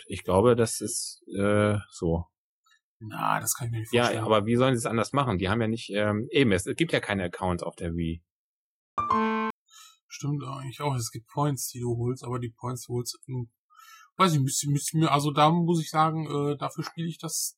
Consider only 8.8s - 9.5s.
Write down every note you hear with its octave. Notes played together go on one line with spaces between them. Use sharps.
D6
A3 C6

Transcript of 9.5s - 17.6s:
Stimmt eigentlich auch. Es gibt Points, die du holst, aber die Points du holst, hm, weiß ich, müsste, müsste mir, also da muss ich sagen, äh, dafür spiele ich das